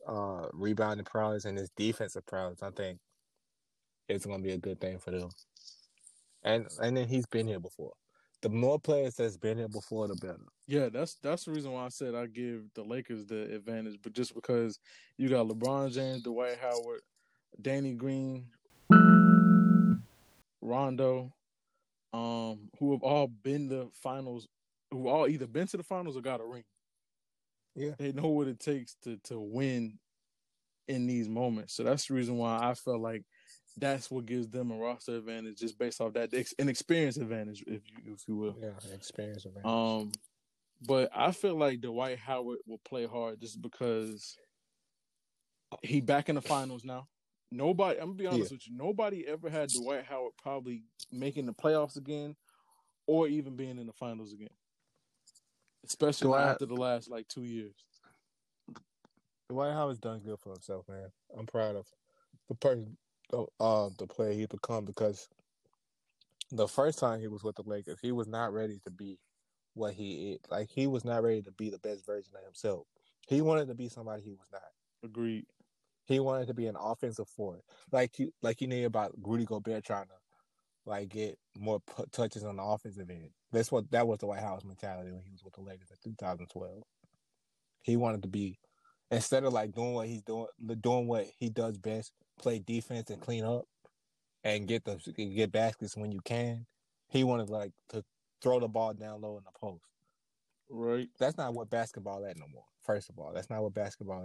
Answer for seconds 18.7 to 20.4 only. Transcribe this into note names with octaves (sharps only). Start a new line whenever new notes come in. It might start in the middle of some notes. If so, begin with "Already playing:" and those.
F3 G3 A3 E6 F#6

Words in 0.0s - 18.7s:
uh rebounding prowess and his defensive prowess, I think it's gonna be a good thing for them. And and then he's been here before. The more players that's been here before, the better. yeah. That's that's the reason why I said I give the Lakers the advantage, but just because you got LeBron James, Dwight Howard, Danny Green,